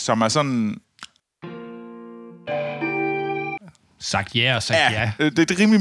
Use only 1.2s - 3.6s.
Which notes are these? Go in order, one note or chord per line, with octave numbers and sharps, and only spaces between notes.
F3 A#3
A#2 D3 C4 B4 D5 F#5
E4 G4 G5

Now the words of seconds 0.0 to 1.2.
som er sådan...